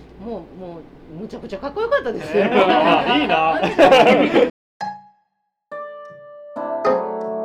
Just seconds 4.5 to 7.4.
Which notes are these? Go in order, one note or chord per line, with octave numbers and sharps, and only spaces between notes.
G#5
D5
C3 D4 E4
F#3 A3 C4 E4 G#4